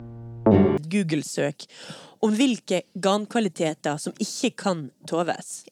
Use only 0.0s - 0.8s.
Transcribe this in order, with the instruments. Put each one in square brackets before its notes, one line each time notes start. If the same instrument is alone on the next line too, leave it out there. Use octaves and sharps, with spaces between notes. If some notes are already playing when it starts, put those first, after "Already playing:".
Already playing: [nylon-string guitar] A#2
[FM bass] A2
[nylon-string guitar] D2 D3 G3 D4 F#4 [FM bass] G2